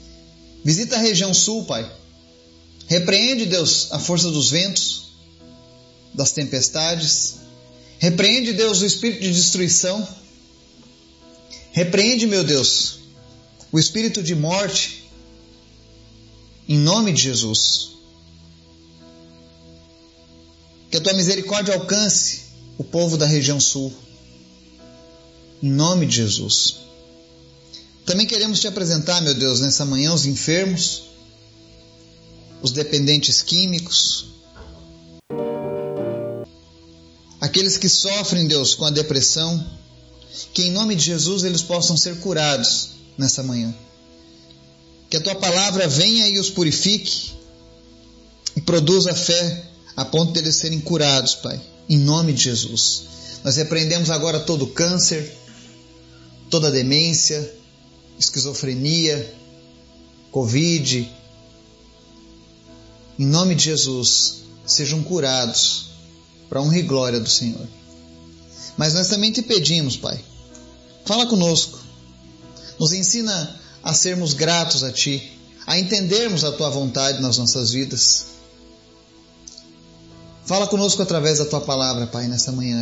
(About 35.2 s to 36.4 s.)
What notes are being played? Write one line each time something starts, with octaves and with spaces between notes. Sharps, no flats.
D3 G3 A#3 A#4
D5
A#4
D3 G3 D4
A#2 G3 D4 D5